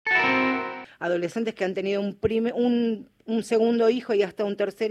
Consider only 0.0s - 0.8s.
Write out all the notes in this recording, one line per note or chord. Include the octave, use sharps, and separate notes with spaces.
C4 E4 F#4 A4 A#4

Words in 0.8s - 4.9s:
a adolescentes que han tenido un, un un segundo hijo y hasta un tercer